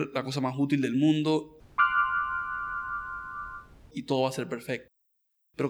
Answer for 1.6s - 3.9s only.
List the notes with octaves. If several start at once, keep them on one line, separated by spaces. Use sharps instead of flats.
C6 D6 F6 F#6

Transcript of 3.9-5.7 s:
y todo va a ser perfecto. Pero